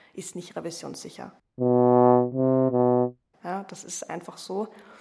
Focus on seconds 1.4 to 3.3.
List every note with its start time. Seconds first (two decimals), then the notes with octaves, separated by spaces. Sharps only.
1.60 B2
2.34 C3
2.71 B2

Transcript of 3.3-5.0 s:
Ja, das ist einfach so.